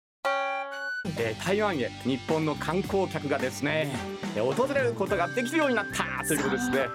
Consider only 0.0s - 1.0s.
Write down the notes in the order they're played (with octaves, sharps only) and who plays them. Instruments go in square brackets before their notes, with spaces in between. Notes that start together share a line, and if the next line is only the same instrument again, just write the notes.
[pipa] C#4 [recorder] G5
[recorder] F#6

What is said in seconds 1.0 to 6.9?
えー台湾へ日本の観光客がですねえー訪れることができるようになったということですね。